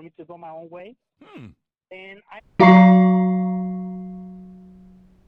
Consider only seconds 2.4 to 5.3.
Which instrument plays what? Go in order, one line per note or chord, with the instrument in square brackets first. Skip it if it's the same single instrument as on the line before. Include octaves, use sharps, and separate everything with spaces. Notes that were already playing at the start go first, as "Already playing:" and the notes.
[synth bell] F#3 F#4 F5 A#5 C#6 C7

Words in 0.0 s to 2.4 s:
me to go my own way. Hmm. And I